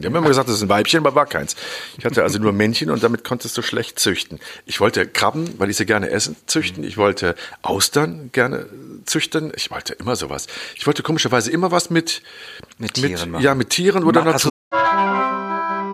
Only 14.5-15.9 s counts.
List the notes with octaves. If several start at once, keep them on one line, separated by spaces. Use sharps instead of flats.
E4 C#5 F5
E5 G5
G3
G5
F5
C4 E5 G5
G3
E4
G3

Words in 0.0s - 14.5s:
Die haben immer gesagt, das ist ein Weibchen, aber war keins. Ich hatte also nur Männchen und damit konntest du schlecht züchten. Ich wollte Krabben, weil ich sie gerne essen, züchten. Ich wollte Austern gerne züchten. Ich wollte immer sowas. Ich wollte komischerweise immer was mit, Mit Tieren machen. Ja, mit Tieren oder Natur.